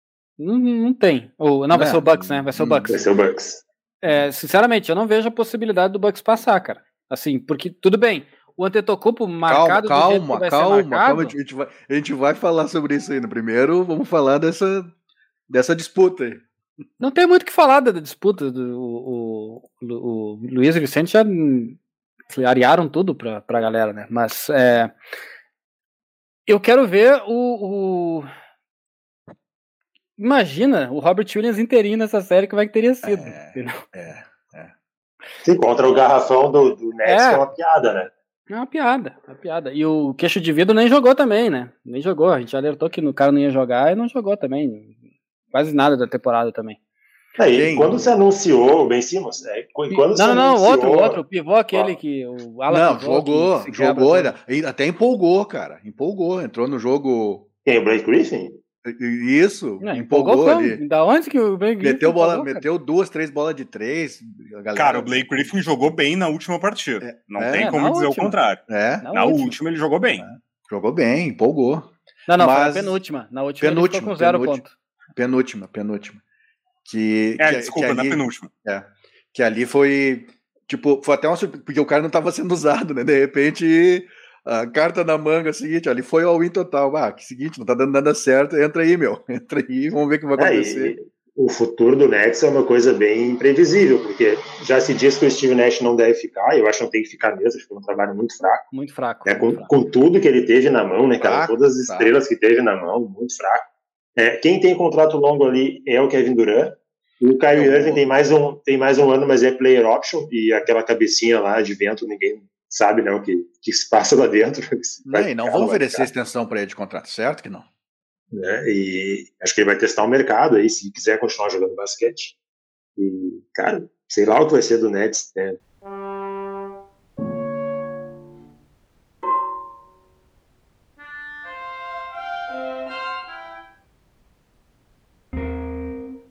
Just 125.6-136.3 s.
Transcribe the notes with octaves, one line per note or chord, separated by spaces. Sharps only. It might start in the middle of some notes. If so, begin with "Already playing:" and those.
G3
A#2 D3 C#5
E4 F#4 A#4 C#5 D5 A#5
D4
C5 F5
F5 G5
C4 E5
C5 F#5 F6
E4 G5
D#2 C4 A#4